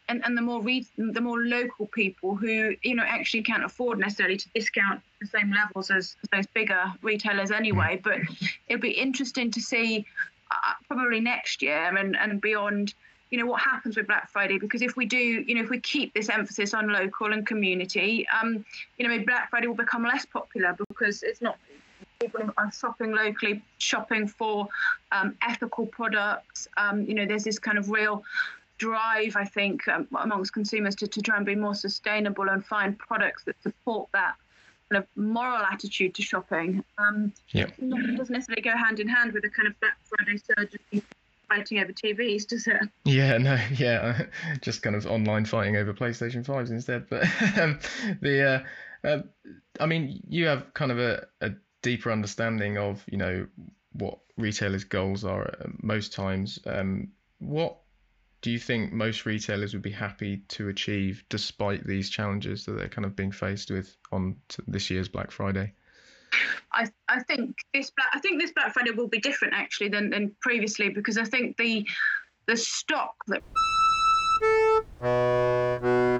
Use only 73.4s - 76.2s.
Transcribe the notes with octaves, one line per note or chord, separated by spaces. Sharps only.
E6
A4
B2
B2